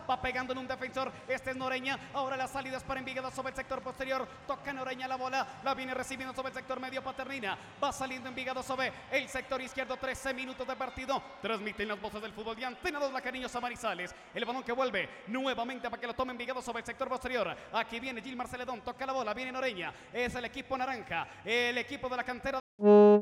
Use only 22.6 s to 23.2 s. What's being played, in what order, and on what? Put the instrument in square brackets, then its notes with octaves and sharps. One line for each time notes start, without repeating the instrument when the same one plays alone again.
[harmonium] G#3